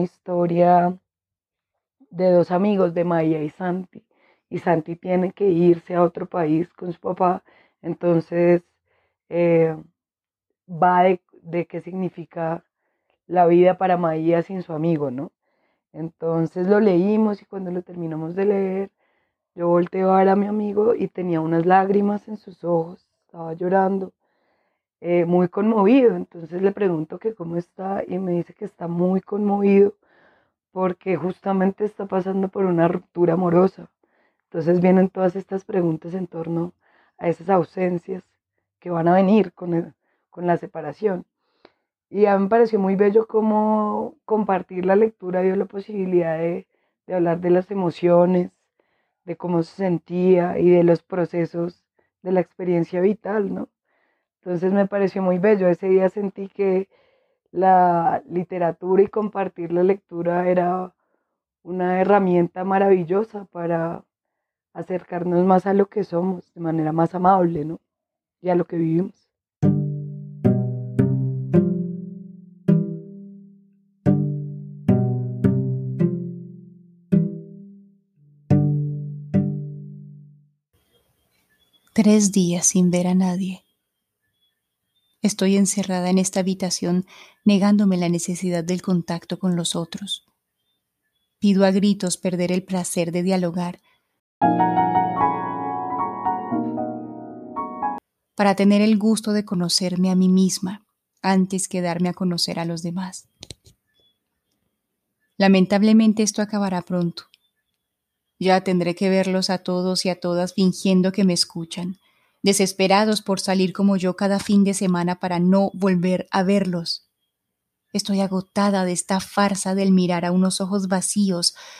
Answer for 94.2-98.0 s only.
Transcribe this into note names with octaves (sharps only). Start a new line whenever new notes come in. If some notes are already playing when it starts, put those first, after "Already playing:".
A#2 F3 A#3 D#4 F5 G#5
F#5 A#5
F#5 A#5
F#5 A#5
C#6
G#5 B5
B5
A#5 C#6
F#5 A#5
B2 A#3 D#4 F5
D#5 F#5
A#5 C#6
G#5 B5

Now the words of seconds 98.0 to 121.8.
para tener el gusto de conocerme a mí misma antes que darme a conocer a los demás. Lamentablemente esto acabará pronto. Ya tendré que verlos a todos y a todas fingiendo que me escuchan, desesperados por salir como yo cada fin de semana para no volver a verlos. Estoy agotada de esta farsa del mirar a unos ojos vacíos,